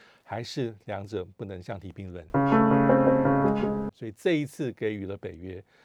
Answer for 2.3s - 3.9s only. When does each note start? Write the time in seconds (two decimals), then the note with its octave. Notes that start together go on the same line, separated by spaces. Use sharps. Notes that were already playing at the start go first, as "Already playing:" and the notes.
2.34 C#3
2.52 A3
2.71 C#3
2.89 C4
3.07 C4
3.25 C#3
3.44 G#3
3.62 G#3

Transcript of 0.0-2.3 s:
还是两者不能相提并论。